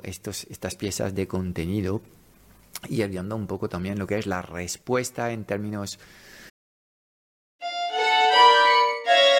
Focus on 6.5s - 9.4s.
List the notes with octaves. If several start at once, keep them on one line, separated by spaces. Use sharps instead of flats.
F5
A4 F#5
A#4 D5 B5 G6
C#7
C#5 E5 F5 G#6 A#6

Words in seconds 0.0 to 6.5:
estos, estas piezas de contenido, y ir viendo un poco también lo que es la respuesta en términos